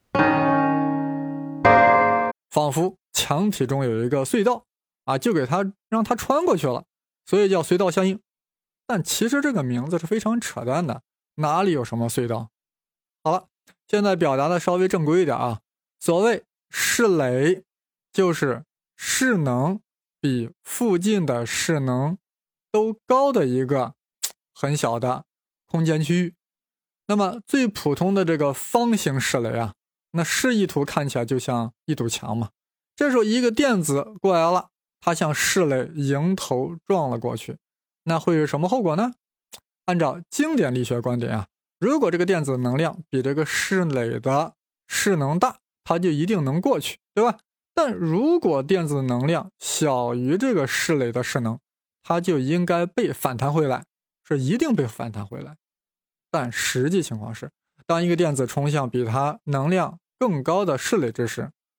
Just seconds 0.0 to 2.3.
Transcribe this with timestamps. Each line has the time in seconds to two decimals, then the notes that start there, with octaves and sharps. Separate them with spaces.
0.15 D#3 C#4
1.65 A#3 G#4 C5 D5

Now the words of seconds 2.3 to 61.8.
仿佛墙体中有一个隧道啊，就给它让它穿过去了，所以叫隧道效应。但其实这个名字是非常扯淡的，哪里有什么隧道？好了，现在表达的稍微正规一点啊。所谓势垒，就是势能比附近的势能都高的一个很小的空间区域。那么最普通的这个方形室垒啊，那示意图看起来就像一堵墙嘛。这时候一个电子过来了，它向室垒迎头撞了过去，那会是什么后果呢？按照经典力学观点啊，如果这个电子能量比这个室垒的势能大，它就一定能过去，对吧？但如果电子能量小于这个室垒的势能，它就应该被反弹回来，是一定被反弹回来。但实际情况是，当一个电子冲向比它能量更高的室垒之时，